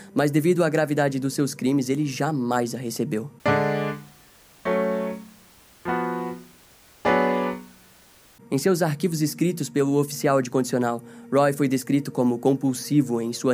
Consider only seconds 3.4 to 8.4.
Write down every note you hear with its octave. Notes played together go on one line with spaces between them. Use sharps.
D3 G#3 D4
F#3 A3 C#4
F3 B3 F#4
F#3 B3 D4 G#4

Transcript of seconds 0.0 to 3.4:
mas devido à gravidade dos seus crimes, ele jamais a recebeu.